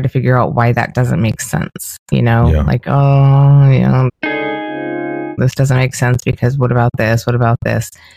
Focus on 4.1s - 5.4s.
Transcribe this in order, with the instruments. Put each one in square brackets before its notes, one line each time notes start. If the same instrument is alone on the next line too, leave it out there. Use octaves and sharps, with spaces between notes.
[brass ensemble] C#2 D3 [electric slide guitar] D#4 G#4
[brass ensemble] C#2 C4 F4